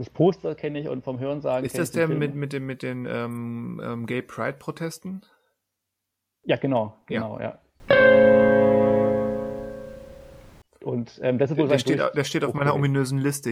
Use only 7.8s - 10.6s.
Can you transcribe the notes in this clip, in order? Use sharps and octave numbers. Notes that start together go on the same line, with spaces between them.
A2 C#3 C5 C#5